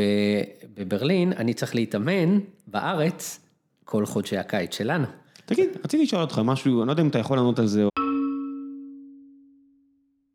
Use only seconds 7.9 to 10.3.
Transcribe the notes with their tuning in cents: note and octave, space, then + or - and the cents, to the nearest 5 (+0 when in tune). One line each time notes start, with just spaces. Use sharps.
C#4 +0 A#4 -15 E6 +0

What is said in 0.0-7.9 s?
בברלין, אני צריך להתאמן בארץ כל חודשי הקיץ שלנו. תגיד, רציתי לשאול אותך משהו, אני לא יודע אם אתה יכול לענות על זה, או,